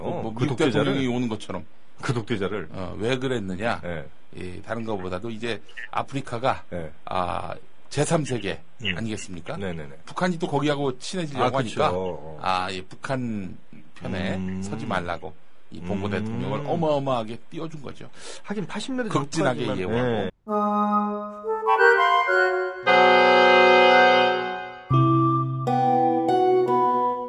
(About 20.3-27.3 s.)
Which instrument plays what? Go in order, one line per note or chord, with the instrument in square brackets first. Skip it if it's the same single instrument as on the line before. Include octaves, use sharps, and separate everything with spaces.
[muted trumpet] G#3 [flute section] D#6
[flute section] A4
G5 A5 B5 C#6
G4 A#4 F#6 G6
F5 B5 C6
F#4 C#5 F6 F#6
[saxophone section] B2 F#3 G#4 C5 F#5
[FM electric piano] C3 E4 [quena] D6
[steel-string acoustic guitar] B3 [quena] G5
[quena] F#4 [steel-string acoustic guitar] F#5
[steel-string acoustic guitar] B3 [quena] B5